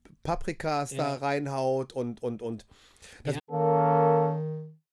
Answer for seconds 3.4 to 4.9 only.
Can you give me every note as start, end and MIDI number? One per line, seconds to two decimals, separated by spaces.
3.50 4.73 51
3.50 4.36 58
3.50 4.36 61
3.50 4.36 69